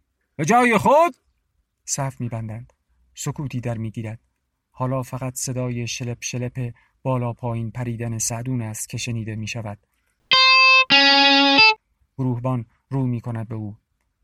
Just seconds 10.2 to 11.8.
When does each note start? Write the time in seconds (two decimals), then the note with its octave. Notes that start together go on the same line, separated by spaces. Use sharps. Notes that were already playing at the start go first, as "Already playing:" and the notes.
10.33 C5
10.92 C#4
11.58 A4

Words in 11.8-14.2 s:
گروهبان رو می کند به او.